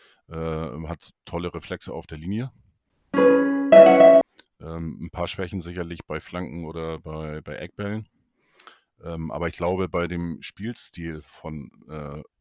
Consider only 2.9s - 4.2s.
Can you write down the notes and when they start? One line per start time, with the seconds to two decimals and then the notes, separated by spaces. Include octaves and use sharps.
3.14 C#4 G#4 B4
3.72 C#4 F#4 B4 E5
3.86 F#5
4.00 E5